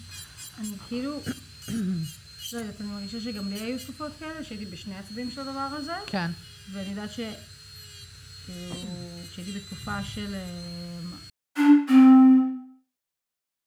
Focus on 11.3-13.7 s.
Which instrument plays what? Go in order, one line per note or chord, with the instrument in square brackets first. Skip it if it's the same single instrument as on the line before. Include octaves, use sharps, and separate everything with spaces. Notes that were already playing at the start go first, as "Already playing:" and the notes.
[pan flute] D4
C4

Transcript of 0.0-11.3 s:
אני כאילו, לא יודעת, אני מרגישה שגם לי היו תקופות כאלה, שהייתי בשני הצדדים של הדבר הזה, כן. ואני יודעת ש... כאילו, כשהייתי בתקופה של...